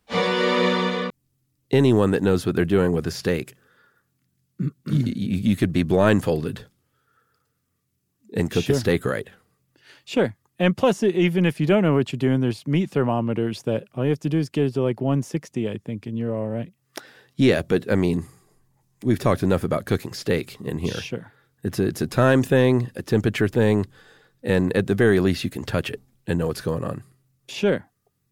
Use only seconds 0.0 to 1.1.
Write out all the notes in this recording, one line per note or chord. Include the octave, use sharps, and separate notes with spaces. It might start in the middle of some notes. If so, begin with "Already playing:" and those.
F#3 B3 A#4 B4 D5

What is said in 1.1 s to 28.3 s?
anyone that knows what they're doing with a steak, y- y- you could be blindfolded and cook Sure. a steak right. Sure. And plus, even if you don't know what you're doing, there's meat thermometers that all you have to do is get it to like 160, I think, and you're all right. Yeah, but I mean, we've talked enough about cooking steak in here. Sure. It's a it's a time thing, a temperature thing, and at the very least, you can touch it and know what's going on. Sure.